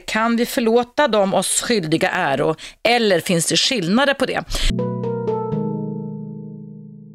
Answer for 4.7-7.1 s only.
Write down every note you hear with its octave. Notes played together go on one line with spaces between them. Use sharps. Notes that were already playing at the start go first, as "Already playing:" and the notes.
Already playing: B2 F#3 A3
B4
A#4
A4
D#3 G#3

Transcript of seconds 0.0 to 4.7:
Kan vi förlåta dem oss skyldiga äro eller finns det skillnader på det?